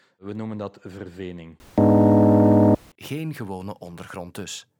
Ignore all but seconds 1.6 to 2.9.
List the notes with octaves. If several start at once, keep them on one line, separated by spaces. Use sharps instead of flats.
G#2 G#3 B3 D4 D#4